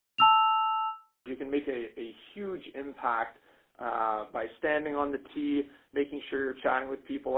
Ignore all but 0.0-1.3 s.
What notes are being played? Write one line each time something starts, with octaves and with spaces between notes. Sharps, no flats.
A5 E6 F7